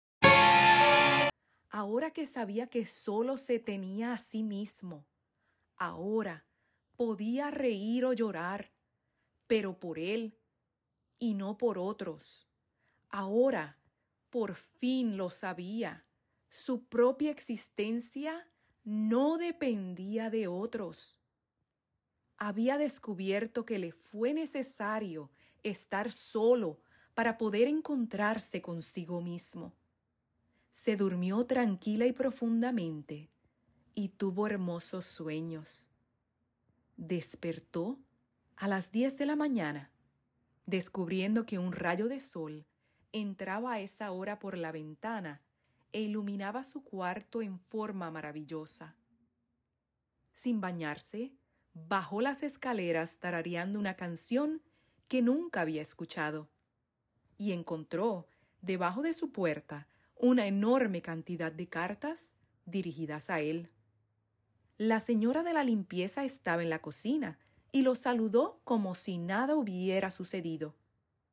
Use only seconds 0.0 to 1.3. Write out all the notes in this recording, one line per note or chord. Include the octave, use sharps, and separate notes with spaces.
C#4 F4 C#5 A5
D5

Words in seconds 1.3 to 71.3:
ahora que sabía que solo se tenía a sí mismo, ahora podía reír o llorar, pero por él y no por otros. Ahora, por fin lo sabía, su propia existencia no dependía de otros. Había descubierto que le fue necesario estar solo para poder encontrarse consigo mismo. Se durmió tranquila y profundamente y tuvo hermosos sueños. Despertó a las diez de la mañana descubriendo que un rayo de sol entraba a esa hora por la ventana e iluminaba su cuarto en forma maravillosa. Sin bañarse, bajó las escaleras tarareando una canción que nunca había escuchado, y encontró, debajo de su puerta, una enorme cantidad de cartas dirigidas a él. La señora de la limpieza estaba en la cocina y lo saludó como si nada hubiera sucedido.